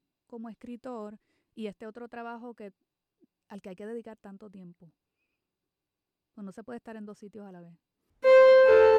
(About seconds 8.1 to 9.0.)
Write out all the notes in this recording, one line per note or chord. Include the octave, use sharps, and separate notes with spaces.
C5
A4